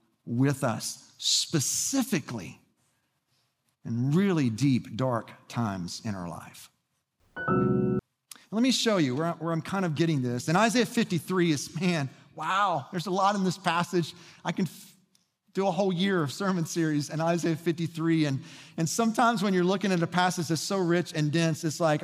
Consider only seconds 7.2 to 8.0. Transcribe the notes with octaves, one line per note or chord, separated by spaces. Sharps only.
F#6
C#2 B2 F#3 B3 E6